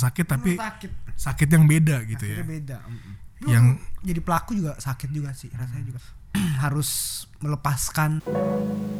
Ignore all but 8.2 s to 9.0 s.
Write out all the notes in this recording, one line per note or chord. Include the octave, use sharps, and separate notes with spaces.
G#2 D#3 F#3 B4
C#5
B4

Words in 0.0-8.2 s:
sakit tapi sakit. sakit yang beda gitu ya. Akhirnya beda Mm-mm. Yang- jadi pelaku juga sakit juga sih rasanya juga harus melepaskan